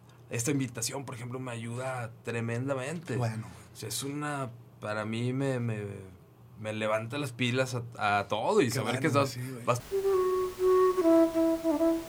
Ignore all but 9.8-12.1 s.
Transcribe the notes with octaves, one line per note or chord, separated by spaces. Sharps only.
G4
G4
F#4
F#4
F#4
E4
E4
E4
D4
E4